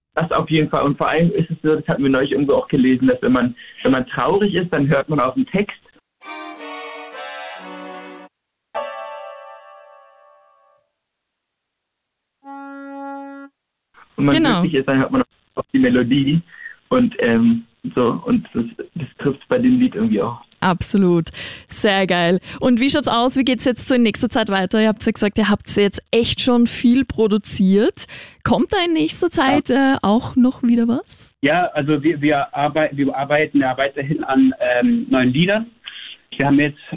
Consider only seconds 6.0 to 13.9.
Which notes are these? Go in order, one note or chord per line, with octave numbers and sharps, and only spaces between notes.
D#4 F4 G4 C6 D6
D4 A#4 D#5 E5 F#5 C#6
C5 D5 E5 F#5 G#5 A#5
F#3 B3 D4 F#4
C#5 D5 E5 G5 A5
C#4